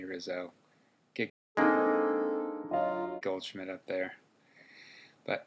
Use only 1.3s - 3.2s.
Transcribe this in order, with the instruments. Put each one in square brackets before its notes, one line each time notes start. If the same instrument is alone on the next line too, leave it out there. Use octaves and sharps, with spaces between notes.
[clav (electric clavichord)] G#3 A#3 [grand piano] C4 [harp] D4 D#4 [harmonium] A4
[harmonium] F#3 F4 [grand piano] D#5 F5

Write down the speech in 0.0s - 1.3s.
Rizzo? Get